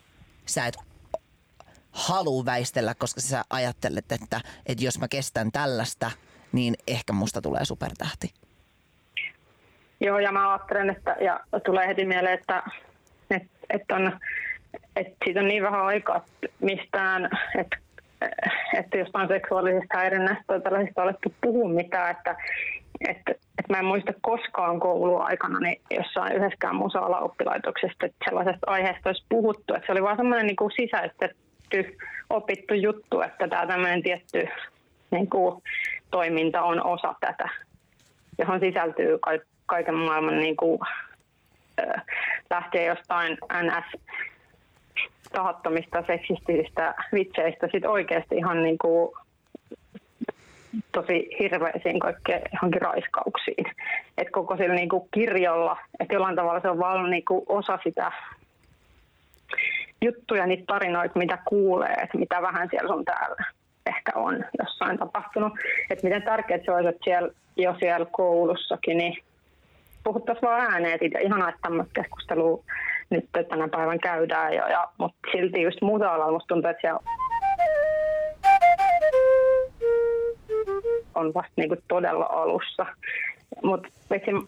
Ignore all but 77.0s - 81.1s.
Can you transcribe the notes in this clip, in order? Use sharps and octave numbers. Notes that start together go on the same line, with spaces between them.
A#5
C6
A#5
G5
F5
D#5
D5
D#5
G5
F5
G5
F5
D#5
C5
A#4
A4
G4
A#4